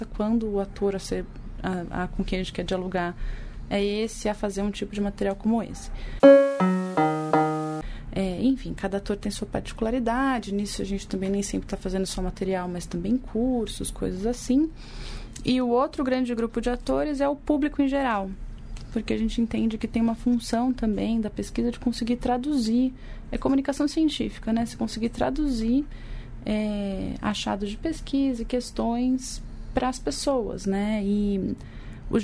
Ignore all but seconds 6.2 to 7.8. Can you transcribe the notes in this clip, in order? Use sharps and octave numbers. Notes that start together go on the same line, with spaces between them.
C#4
F#3
D#3
D#3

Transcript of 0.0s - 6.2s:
quando o ator a ser, a, a, com quem a gente quer dialogar é esse, a fazer um tipo de material como esse.